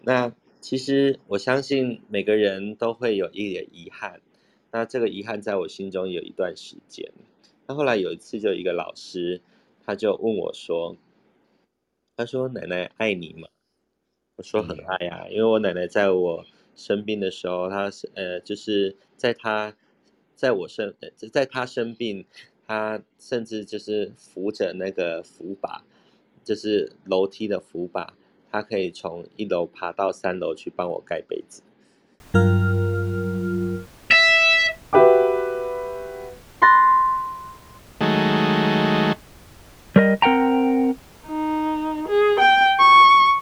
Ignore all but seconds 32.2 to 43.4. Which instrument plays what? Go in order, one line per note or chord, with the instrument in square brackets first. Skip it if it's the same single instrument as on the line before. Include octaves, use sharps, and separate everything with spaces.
[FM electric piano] G2 F#3 F4 A#4 F6
[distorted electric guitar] E5
[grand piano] F#4 G4 B4 E5 G5 D6
[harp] B5 C6 F#6 A6 A#6
[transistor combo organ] D#3 F#3 G#3 A3
[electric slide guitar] G3 A#4 D#5
C4 A#4 F#5 G5 A#5
[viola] D#4
G#4
G5
C#6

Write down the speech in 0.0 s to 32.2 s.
那其实我相信每个人都会有一点遗憾。那这个遗憾在我心中有一段时间。那后来有一次，就一个老师，他就问我说：“他说奶奶爱你吗？”我说：“很爱啊，因为我奶奶在我生病的时候，她是呃，就是在她在我生在她生病，她甚至就是扶着那个扶把，就是楼梯的扶把，她可以从一楼爬到三楼去帮我盖被子。”